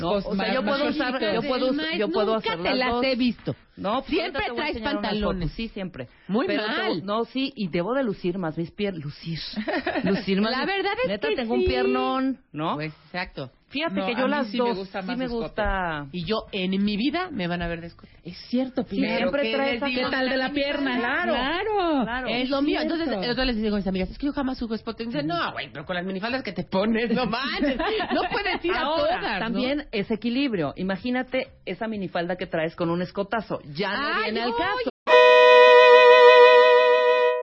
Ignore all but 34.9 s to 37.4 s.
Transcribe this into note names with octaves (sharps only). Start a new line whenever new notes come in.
B4 D#5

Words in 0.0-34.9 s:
No, o sea, más- yo puedo usar- yo puedo- yo puedo nunca hacer te las dos. he visto. No, pues Siempre te traes pantalones. Sí, siempre. Muy Pero mal. te- no, sí, y debo de lucir más mis piernas. Lucir. Lucir más. La verdad es Neta, que tengo sí. un piernón, ¿no? Pues, exacto. Fíjate No, que a yo mí las sí me dos gusta sí más me escote. gusta. Y yo en mi vida me van a ver de escote. Es cierto, Pilar. Siempre ¿qué traes? ¿Qué tal de la pierna? Claro. Claro. Claro. es lo mío. Entonces, otro les digo a mis amigas, es que yo jamás uso escote. Y dicen, no, güey, pero con las minifaldas que te pones, no manches. No puedes ir a todas. ¿no? también es equilibrio. Imagínate esa minifalda que traes con un escotazo. Ya no Ay, viene al caso.